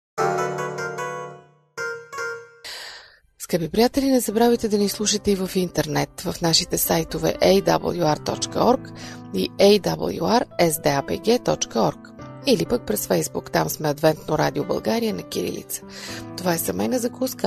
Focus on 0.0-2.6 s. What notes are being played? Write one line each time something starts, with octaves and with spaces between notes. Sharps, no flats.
F2 D3 F#3 A#3 G4 A4
A4 B4
B4 C#5
A#4 C5
B4 C#5
A#4 C5
C#5
A#4 C5